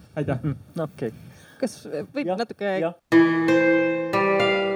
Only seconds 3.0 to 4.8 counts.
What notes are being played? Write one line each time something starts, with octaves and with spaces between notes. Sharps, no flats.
E3
C5
G3
F5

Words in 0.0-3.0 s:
aitäh. okei okay kas võib ja, natuke ja.